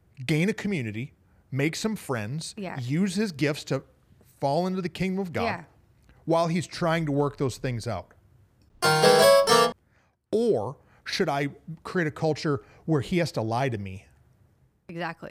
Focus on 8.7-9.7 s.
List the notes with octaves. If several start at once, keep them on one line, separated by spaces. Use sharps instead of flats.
D#3 F4
D#3 E3 G#3
E4 C#5
E3 A#3 A4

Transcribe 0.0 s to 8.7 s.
gain a community, make some friends, Yeah. use his gifts to fall into the kingdom of God Yeah. while he's trying to work those things out?